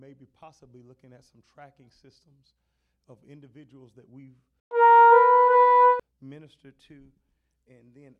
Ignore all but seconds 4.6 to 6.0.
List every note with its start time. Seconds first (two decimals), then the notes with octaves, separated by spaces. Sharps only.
4.74 A#4
5.12 B4
5.49 B4